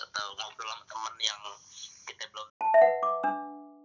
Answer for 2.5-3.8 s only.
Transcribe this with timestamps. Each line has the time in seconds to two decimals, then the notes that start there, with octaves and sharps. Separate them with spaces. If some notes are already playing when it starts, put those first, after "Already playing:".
2.61 A5
2.74 E5
2.81 B4 F#5
3.03 D6
3.23 D4 E6